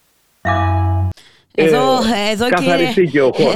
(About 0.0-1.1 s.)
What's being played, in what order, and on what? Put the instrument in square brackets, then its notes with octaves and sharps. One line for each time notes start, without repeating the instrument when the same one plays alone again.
[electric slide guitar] F#2 E4 G#5 [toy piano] E5 F5 D6